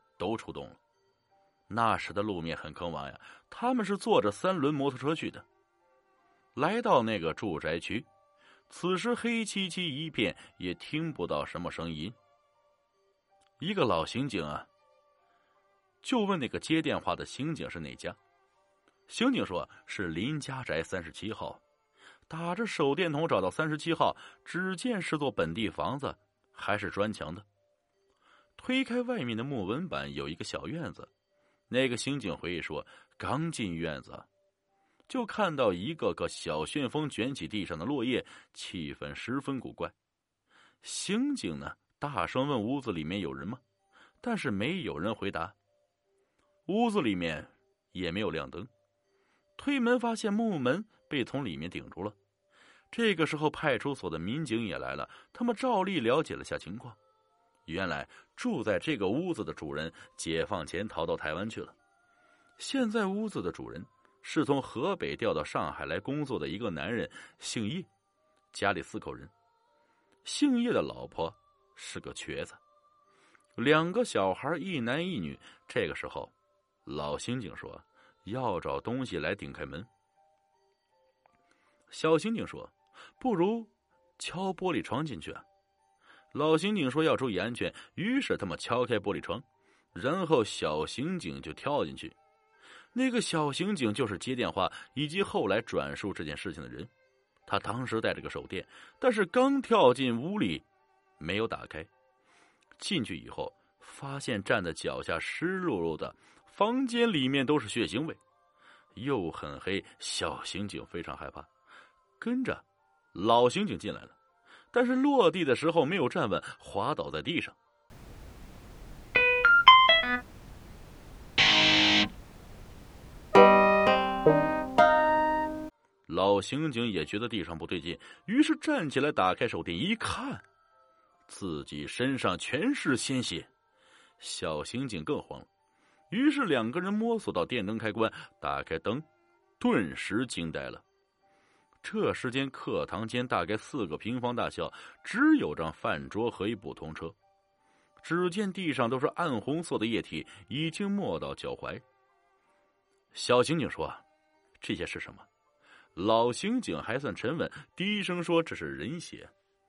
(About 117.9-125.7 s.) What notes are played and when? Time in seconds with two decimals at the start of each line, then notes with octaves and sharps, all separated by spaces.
119.16 B4
119.45 F6
119.68 C6
119.89 E5
120.03 B3
121.39 G#2 D#3
123.35 G3 B3 D#4 G4 D#5
123.87 C4
124.26 D#3 D4 D#4
124.78 D#4 F5 A#5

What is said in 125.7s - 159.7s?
老刑警也觉得地上不对劲，于是站起来，打开手电一看，自己身上全是鲜血。小刑警更慌了，于是两个人摸索到电灯开关，打开灯，顿时惊呆了。这时间课堂间大概四个平方大小，只有张饭桌和一部通车。只见地上都是暗红色的液体，已经没到脚踝。小刑警说：“这些是什么？”老刑警还算沉稳，低声说：“这是人血。”